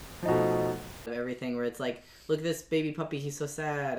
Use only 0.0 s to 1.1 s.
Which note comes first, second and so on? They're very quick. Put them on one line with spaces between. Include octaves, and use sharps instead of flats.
F3 D#4 B2 A3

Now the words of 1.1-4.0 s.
of everything where it's like look at this baby puppy he's so sad.